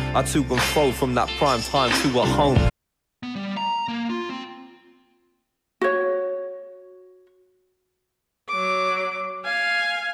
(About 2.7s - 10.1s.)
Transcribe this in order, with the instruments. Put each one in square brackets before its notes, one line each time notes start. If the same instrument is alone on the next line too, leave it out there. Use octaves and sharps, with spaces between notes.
[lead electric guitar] B3
G3
A#5
A#3
F4
C4
[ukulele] F#4 C#5
[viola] F#3 D6
F5 G#5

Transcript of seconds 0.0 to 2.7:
I to and fro from that prime time to a home.